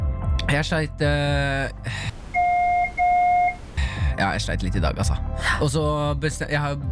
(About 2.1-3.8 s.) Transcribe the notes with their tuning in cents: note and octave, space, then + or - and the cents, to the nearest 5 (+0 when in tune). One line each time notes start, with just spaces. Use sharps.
F5 +30
F5 +40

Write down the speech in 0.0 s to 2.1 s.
Jeg sleit uh,